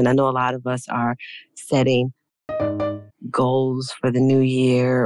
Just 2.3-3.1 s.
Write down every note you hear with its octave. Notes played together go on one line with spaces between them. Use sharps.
D#5
G#2 D5
D5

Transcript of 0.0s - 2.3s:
and I know a lot of us are setting